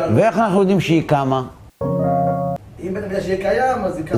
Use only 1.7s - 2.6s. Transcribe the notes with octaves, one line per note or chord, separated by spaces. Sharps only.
F2 C#3 F3 C4 A#4 C#5
D#5
C#5 F5
C#5 F5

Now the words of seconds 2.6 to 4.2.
אם בית המקדש יהיה קיים, אז זה קם.